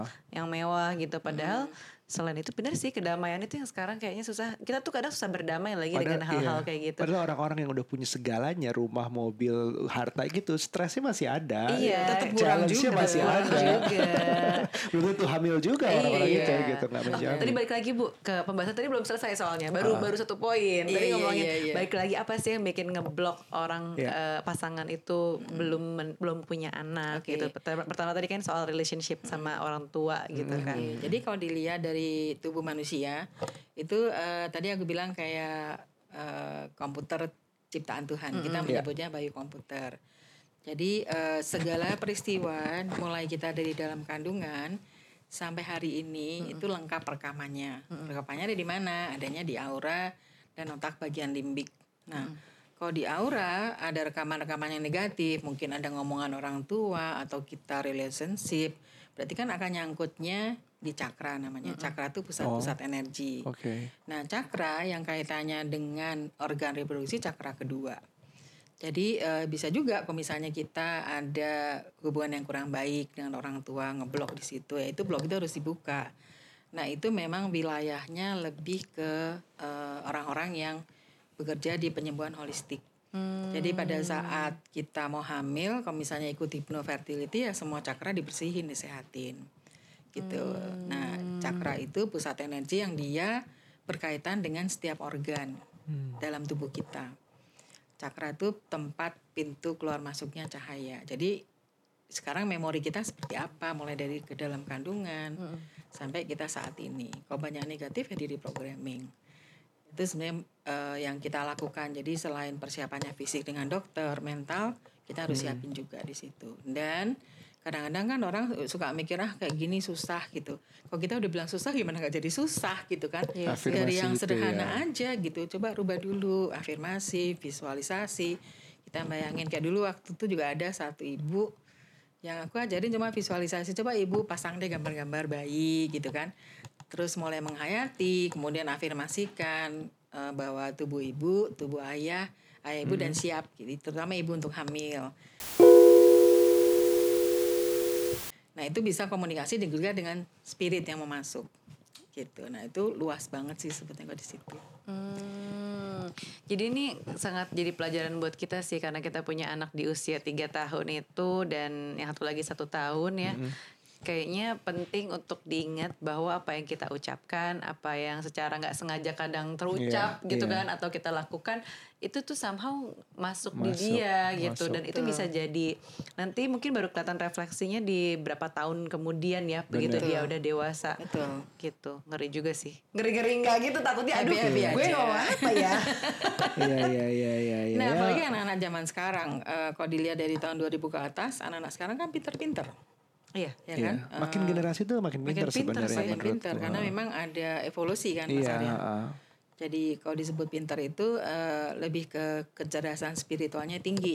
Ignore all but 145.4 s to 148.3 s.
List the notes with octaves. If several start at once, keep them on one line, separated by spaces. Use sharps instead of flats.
F4 G#4 B4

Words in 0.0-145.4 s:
Yang mewah gitu. Padahal selain itu bener sih Kedamaian itu yang sekarang kayaknya susah Kita tuh kadang susah berdamai lagi Dengan hal-hal iya. kayak gitu Padahal orang-orang yang udah punya segalanya, rumah, mobil, harta gitu, stresnya masih ada. Iya. Tetap kurang Challenge-nya juga. masih ada. juga. Belum tentu hamil juga orang-orang Iya. itu gitu, nggak menjamin. tadi balik lagi Bu ke pembahasan tadi belum selesai soalnya baru baru satu poin tadi Iya, iya, ngomongin iya, iya. balik lagi apa sih yang bikin ngeblok orang Iya. eh, pasangan itu belum men- belum punya anak Oke. gitu pertama, pertama tadi kan soal relationship sama orang tua gitu kan Oke, Jadi kalau dilihat dari tubuh manusia itu eh, tadi aku bilang kayak eh, komputer ciptaan Tuhan. Kita menyebutnya bayi komputer. Jadi eh, segala peristiwa mulai kita dari dalam kandungan sampai hari ini itu lengkap rekamannya. Rekamannya ada di mana? Adanya di aura dan otak bagian limbik. Nah, kalau di aura ada rekaman-rekaman yang negatif, mungkin ada ngomongan orang tua atau kita relationship, berarti kan akan nyangkutnya di cakra namanya. Cakra itu pusat-pusat energi. Oke. Nah, cakra yang kaitannya dengan organ reproduksi cakra kedua. Jadi eh, bisa juga kalau misalnya kita ada hubungan yang kurang baik dengan orang tua ngeblok di situ ya itu blok itu harus dibuka. Nah itu memang wilayahnya lebih ke eh, orang-orang yang bekerja di penyembuhan holistik. Jadi pada saat kita mau hamil, kalau misalnya ikut hipnofertility ya semua cakra dibersihin, disehatin, gitu. Nah cakra itu pusat energi yang dia berkaitan dengan setiap organ dalam tubuh kita. Cakra itu tempat pintu keluar masuknya cahaya. Jadi sekarang memori kita seperti apa mulai dari ke dalam kandungan sampai kita saat ini. Kalau banyak negatif ya di reprogramming. Itu sebenarnya eh, yang kita lakukan. Jadi selain persiapannya fisik dengan dokter, mental, kita harus siapin juga di situ. Dan kadang-kadang kan orang suka mikir ah kayak gini susah gitu. Kalau kita udah bilang susah gimana nggak jadi susah gitu kan? Afirmasi Dari yang gitu sederhana ya. aja gitu. Coba rubah dulu afirmasi, visualisasi. Kita bayangin kayak dulu waktu itu juga ada satu ibu yang aku ajarin cuma visualisasi. Coba ibu pasang deh gambar-gambar bayi gitu kan. Terus mulai menghayati, kemudian afirmasikan eh, bahwa tubuh ibu, tubuh ayah, ayah ibu dan siap gitu. Terutama ibu untuk hamil.